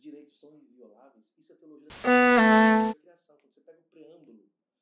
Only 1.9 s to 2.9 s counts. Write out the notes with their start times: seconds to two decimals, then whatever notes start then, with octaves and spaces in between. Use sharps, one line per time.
2.06 B3
2.38 A3